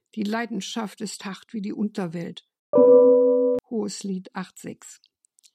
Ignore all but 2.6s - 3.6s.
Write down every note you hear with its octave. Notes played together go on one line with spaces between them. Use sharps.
C4 B4 D5